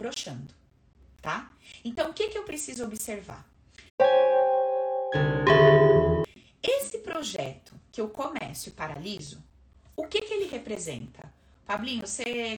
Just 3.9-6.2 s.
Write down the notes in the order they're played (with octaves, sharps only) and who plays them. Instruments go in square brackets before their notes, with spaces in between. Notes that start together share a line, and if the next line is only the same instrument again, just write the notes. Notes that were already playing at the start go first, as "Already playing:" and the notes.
[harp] G4 G#5 [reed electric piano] C5 C#5 G5
[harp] C2 D3 G#6
[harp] D#1 B5 [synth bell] G4 G#4 E5
[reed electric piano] E2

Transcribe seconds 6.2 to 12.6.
Esse projeto que eu começo e paraliso, o que que ele representa? Pablinho, você